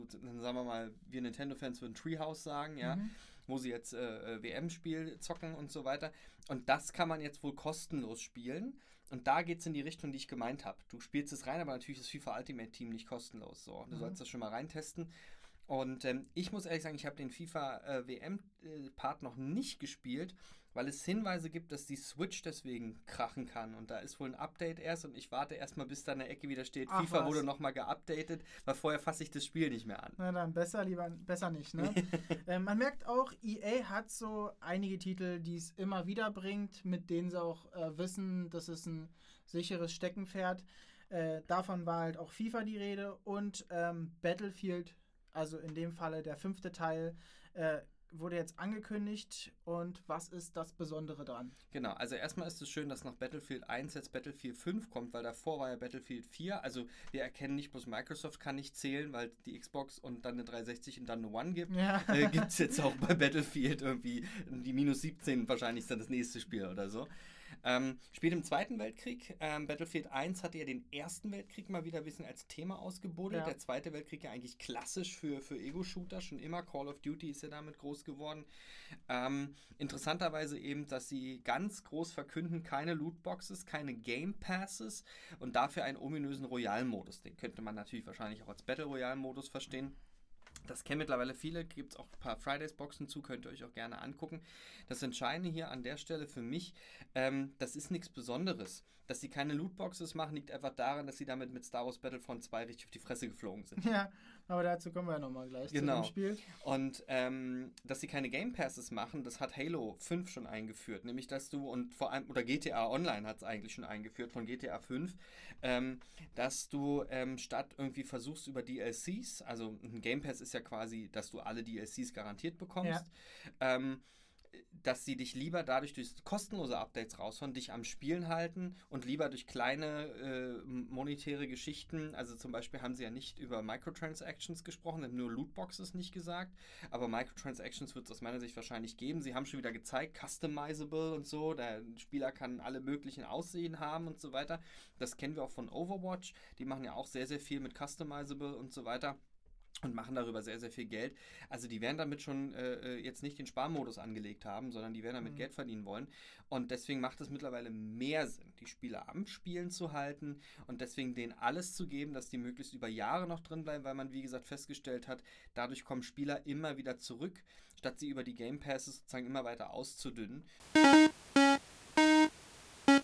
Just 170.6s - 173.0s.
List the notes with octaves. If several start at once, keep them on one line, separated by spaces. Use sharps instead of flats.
D#4
C#4
D#4
C#4
D#4
C#4